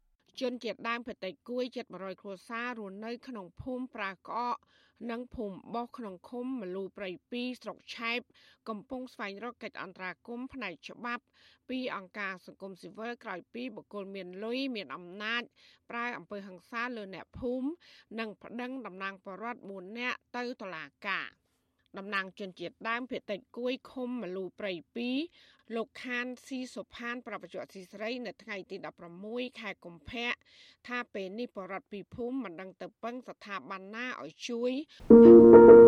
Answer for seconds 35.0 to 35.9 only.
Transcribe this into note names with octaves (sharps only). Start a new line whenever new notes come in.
A#3
F4
F4
A#4
A#4